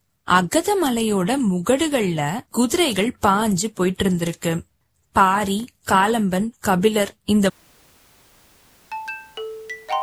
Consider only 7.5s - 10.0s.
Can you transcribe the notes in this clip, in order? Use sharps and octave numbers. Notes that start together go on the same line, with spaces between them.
A5
G6 E7
A4
B6
D#5 F#5 G5 A#5 C6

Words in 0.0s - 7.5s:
அகதமலையோட முகடுகள்ல குதிரைகள் பாஞ்சு போயிட்டு இருந்திருக்கு பாரி காலம்பன் கபிலர் இந்த